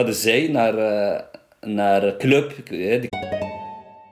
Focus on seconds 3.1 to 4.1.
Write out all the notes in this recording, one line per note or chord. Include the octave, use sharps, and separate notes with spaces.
F#5
C#5
D#5
A5